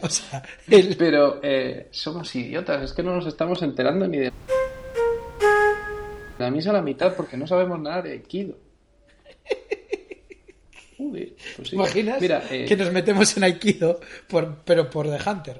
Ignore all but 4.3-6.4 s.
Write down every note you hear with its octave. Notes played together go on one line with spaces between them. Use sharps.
C5
A#4
G#4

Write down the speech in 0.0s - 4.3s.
O sea, el, Pero eh, somos idiotas, es que no nos estamos enterando ni de